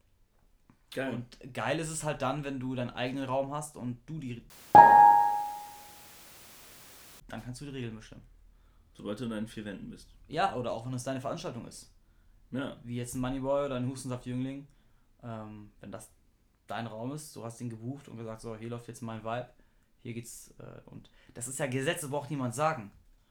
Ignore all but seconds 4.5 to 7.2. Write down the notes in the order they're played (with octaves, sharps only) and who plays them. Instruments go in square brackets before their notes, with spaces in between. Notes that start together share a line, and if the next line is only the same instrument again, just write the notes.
[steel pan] G#5 A#5